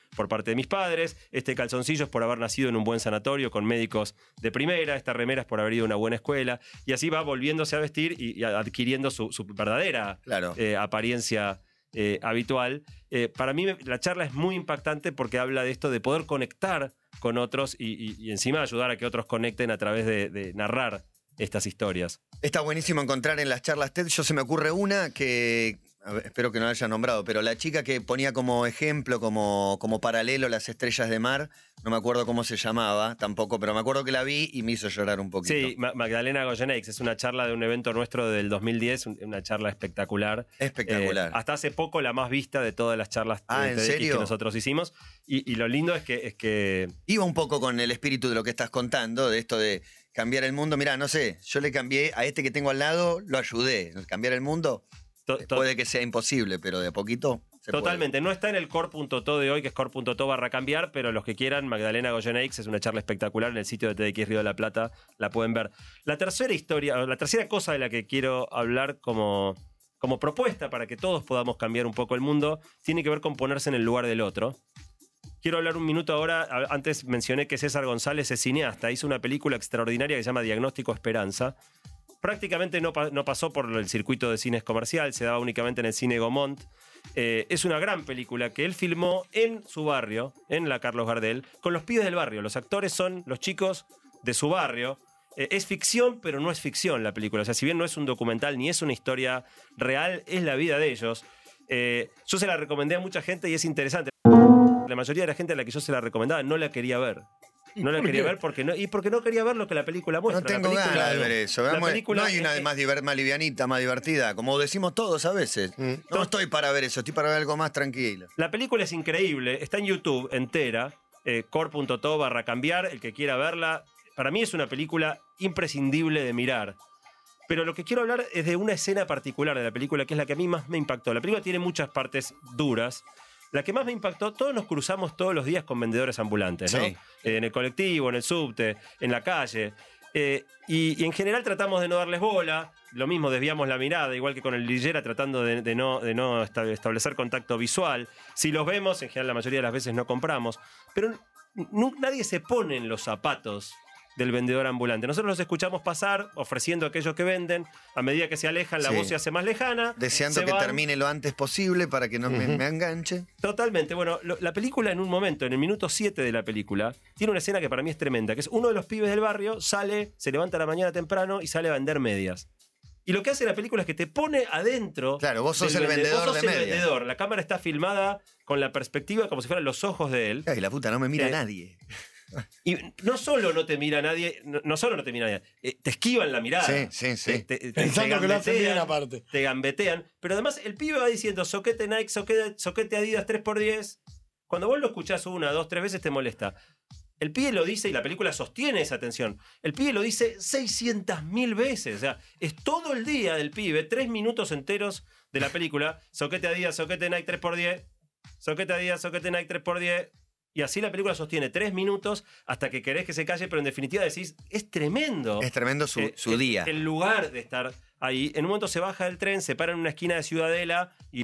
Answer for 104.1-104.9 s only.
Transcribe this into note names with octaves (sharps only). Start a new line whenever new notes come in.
A#2
A#3
B3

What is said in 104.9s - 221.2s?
La mayoría de la gente a la que yo se la recomendaba no la quería ver. No la ¿Por quería qué? ver porque no, y porque no quería ver lo que la película muestra. No tengo la película, ganas de ver eso. la Vamos, película no hay una más, diver- más livianita, más divertida, como decimos todos a veces. Mm. No estoy para ver eso, estoy para ver algo más tranquilo. La película es increíble, está en YouTube entera, eh, core.to barra cambiar, el que quiera verla. Para mí es una película imprescindible de mirar. Pero lo que quiero hablar es de una escena particular de la película, que es la que a mí más me impactó. La película tiene muchas partes duras. La que más me impactó, todos nos cruzamos todos los días con vendedores ambulantes, ¿no? Sí. Eh, en el colectivo, en el subte, en la calle. Eh, y, y en general tratamos de no darles bola, lo mismo desviamos la mirada, igual que con el Lillera, tratando de, de no, de no esta- establecer contacto visual. Si los vemos, en general la mayoría de las veces no compramos, pero nadie se pone en los zapatos del vendedor ambulante. Nosotros los escuchamos pasar, ofreciendo a aquellos que venden, a medida que se alejan, la Sí. voz se hace más lejana. Deseando se que van. termine lo antes posible para que no me, me enganche. Totalmente. Bueno, lo- la película en un momento, en el minuto 7 de la película, tiene una escena que para mí es tremenda, que es uno de los pibes del barrio sale, se levanta a la mañana temprano y sale a vender medias. Y lo que hace la película es que te pone adentro. Claro, vos sos el vende- vendedor vos sos de el vendedor. La cámara está filmada con la perspectiva como si fueran los ojos de él. Ay, la puta, no me mira Eh, nadie. Y no solo no te mira nadie, no, no solo no te mira nadie, eh, te esquivan la mirada. Sí, sí, sí. Te- te- te- Pensando te que lo hacen bien gambetean, aparte. Te gambetean. Pero además el pibe va diciendo soquete Nike, soquete, soquete Adidas 3x10. Cuando vos lo escuchás una, dos, tres veces te molesta. El pibe lo dice y la película sostiene esa tensión. El pibe lo dice 600.000 veces. O sea, es todo el día del pibe, tres minutos enteros de la película. Soquete Adidas, soquete Nike 3x10. Soquete Adidas, soquete Nike 3x10. Y así la película sostiene tres minutos hasta que querés que se calle, pero en definitiva decís, es tremendo. Es tremendo su, Eh, día. El lugar de estar ahí. En un momento se baja del tren, se para en una esquina de Ciudadela y